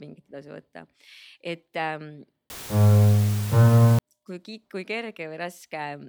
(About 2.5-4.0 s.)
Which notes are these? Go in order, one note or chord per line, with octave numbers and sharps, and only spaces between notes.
G#2
A#2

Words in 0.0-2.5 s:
pinget ei tasu võtta. et ähm,